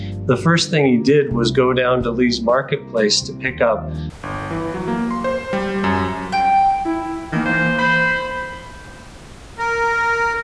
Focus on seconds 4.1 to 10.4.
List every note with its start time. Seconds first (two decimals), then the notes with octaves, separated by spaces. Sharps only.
4.23 G1
4.51 E3
4.74 F#3
4.88 A#3
5.11 C6
5.24 C5
5.53 G3
5.84 F#2
6.32 G5
6.85 E4
7.32 D#3 E3 A#3
7.46 C5
7.78 C5 B5
9.58 A#4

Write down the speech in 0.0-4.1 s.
The first thing he did was go down to lee's marketplace to pick up